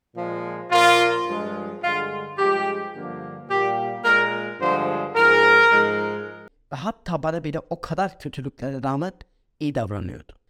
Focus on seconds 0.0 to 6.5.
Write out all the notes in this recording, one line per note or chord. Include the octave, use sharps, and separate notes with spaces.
A#2 F3 G#3
A#2 F3 A#3 F4
G2 F3 G#3
G2 D3 G#3 F4
G2 F3 G#3 G4
G2 D3 F3 A#3
A#2 G3 A#3 G4
A#2 G#3 A#4
G2 D3 F3 G#3 C5
G#2 F3 G#3 A#4
G#2 F3 G#3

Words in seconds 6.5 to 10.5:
ve hatta bana bile o kadar kötülüklere rağmen iyi davranıyordu.